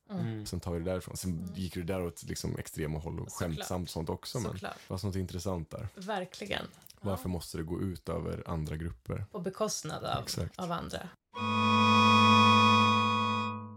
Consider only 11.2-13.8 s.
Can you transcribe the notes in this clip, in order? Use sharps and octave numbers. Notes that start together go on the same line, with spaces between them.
G#2 A3 B4 C#6 D#6